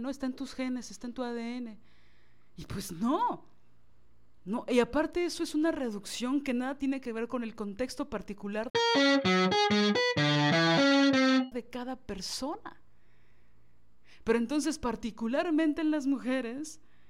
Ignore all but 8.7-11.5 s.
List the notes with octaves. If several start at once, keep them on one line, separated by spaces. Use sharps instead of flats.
A#4
C#4
F#3
G#4
G#3
B4
D3
E3
C#4
C4